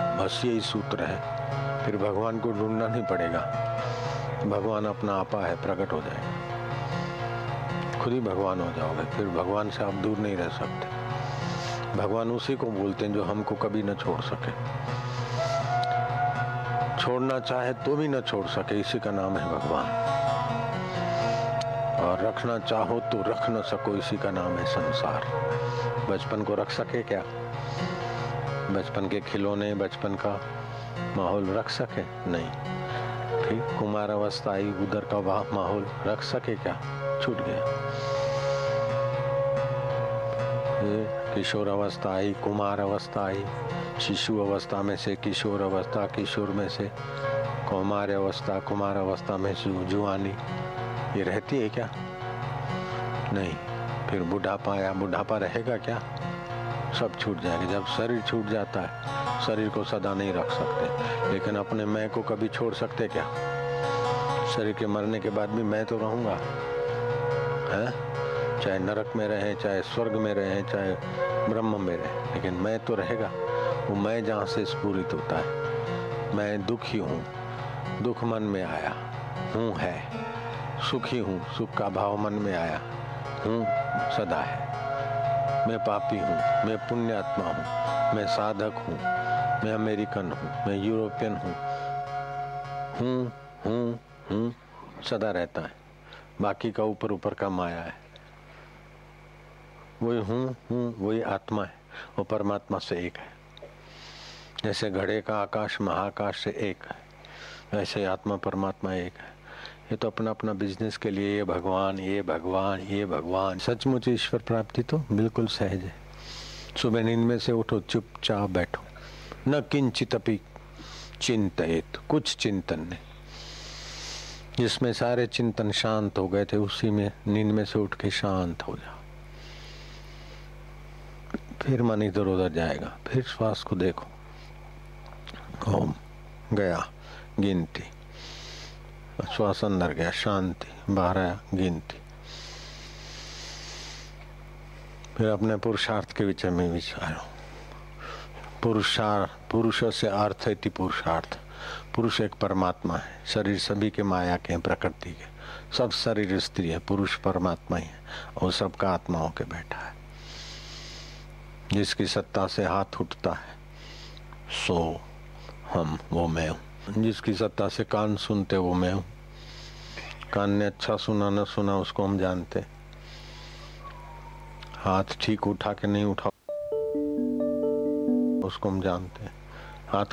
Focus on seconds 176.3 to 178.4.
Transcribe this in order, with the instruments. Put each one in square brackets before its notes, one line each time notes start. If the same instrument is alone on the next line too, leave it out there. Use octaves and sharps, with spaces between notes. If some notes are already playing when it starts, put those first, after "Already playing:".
[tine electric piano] D5
A4
D4
B3
D5
A4
D4
B3